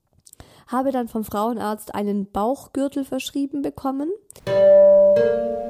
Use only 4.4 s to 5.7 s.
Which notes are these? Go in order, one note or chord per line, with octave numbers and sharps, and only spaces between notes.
G3
A#3